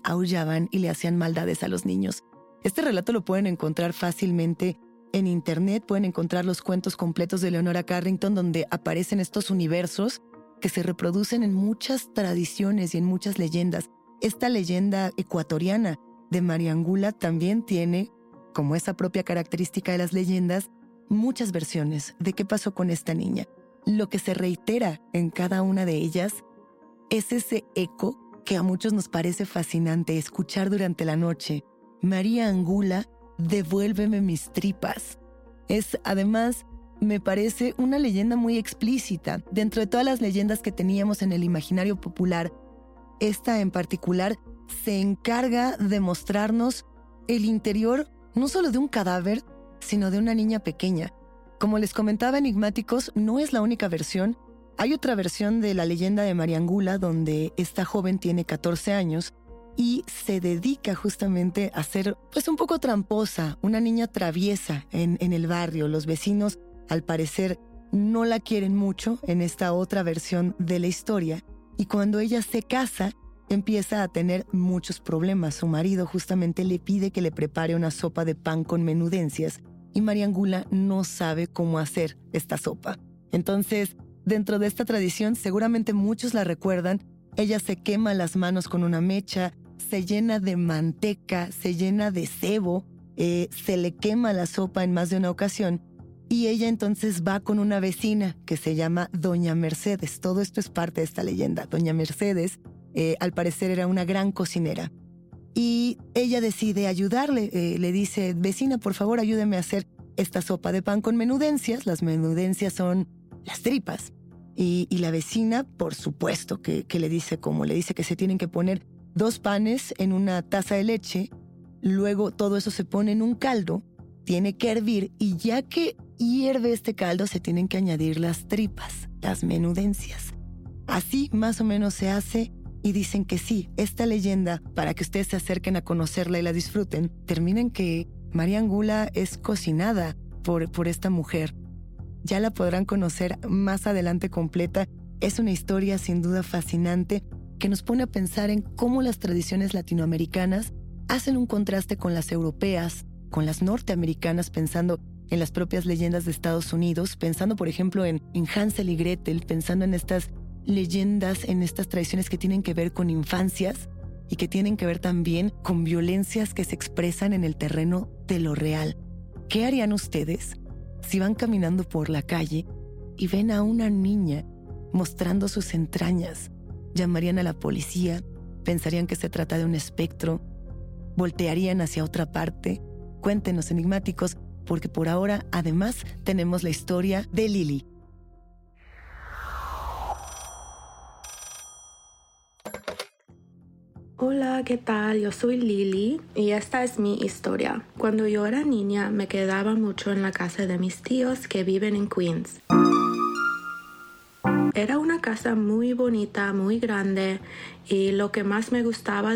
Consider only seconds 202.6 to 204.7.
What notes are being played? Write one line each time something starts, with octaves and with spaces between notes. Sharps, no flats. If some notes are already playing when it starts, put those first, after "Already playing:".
F3 A#3 D4 F4 D#6
D#6
D6
D#6
F6
C3 G3 D4 F4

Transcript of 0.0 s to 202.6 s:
aullaban y le hacían maldades a los niños. Este relato lo pueden encontrar fácilmente en internet, pueden encontrar los cuentos completos de Leonora Carrington donde aparecen estos universos que se reproducen en muchas tradiciones y en muchas leyendas. Esta leyenda ecuatoriana de Mariangula también tiene, como esa propia característica de las leyendas, muchas versiones de qué pasó con esta niña. Lo que se reitera en cada una de ellas es ese eco que a muchos nos parece fascinante escuchar durante la noche. María Angula, devuélveme mis tripas. Es además, me parece una leyenda muy explícita. Dentro de todas las leyendas que teníamos en el imaginario popular, esta en particular se encarga de mostrarnos el interior no solo de un cadáver, sino de una niña pequeña. Como les comentaba Enigmáticos, no es la única versión. Hay otra versión de la leyenda de Mariangula donde esta joven tiene 14 años y se dedica justamente a ser pues un poco tramposa, una niña traviesa en, en el barrio. Los vecinos, al parecer, no la quieren mucho en esta otra versión de la historia. Y cuando ella se casa, empieza a tener muchos problemas. Su marido justamente le pide que le prepare una sopa de pan con menudencias y María Angula no sabe cómo hacer esta sopa. Entonces, dentro de esta tradición, seguramente muchos la recuerdan, ella se quema las manos con una mecha, se llena de manteca, se llena de cebo, eh, se le quema la sopa en más de una ocasión y ella entonces va con una vecina que se llama Doña Mercedes. Todo esto es parte de esta leyenda. Doña Mercedes, eh, al parecer, era una gran cocinera y ella decide ayudarle. Eh, le dice, vecina, por favor, ayúdeme a hacer esta sopa de pan con menudencias. Las menudencias son las tripas. Y, la vecina, por supuesto, que, que le dice como le dice que se tienen que poner dos panes en una taza de leche, luego todo eso se pone en un caldo, tiene que hervir y ya que hierve este caldo se tienen que añadir las tripas, las menudencias. Así más o menos se hace y dicen que sí, esta leyenda, para que ustedes se acerquen a conocerla y la disfruten, termina en que María Angula es cocinada por, por esta mujer. Ya la podrán conocer más adelante completa. Es una historia sin duda fascinante que nos pone a pensar en cómo las tradiciones latinoamericanas hacen un contraste con las europeas, con las norteamericanas, pensando en las propias leyendas de Estados Unidos, pensando por ejemplo en, en Hansel y Gretel, pensando en estas leyendas, en estas tradiciones que tienen que ver con infancias y que tienen que ver también con violencias que se expresan en el terreno de lo real. ¿Qué harían ustedes si van caminando por la calle y ven a una niña mostrando sus entrañas? ¿Llamarían a la policía? ¿Pensarían que se trata de un espectro? ¿Voltearían hacia otra parte? Cuéntenos enigmáticos, porque por ahora además tenemos la historia de Lily, ¿qué tal? Yo soy Lily y esta es mi historia. Cuando yo era niña me quedaba mucho en la casa de mis tíos que viven en Queens.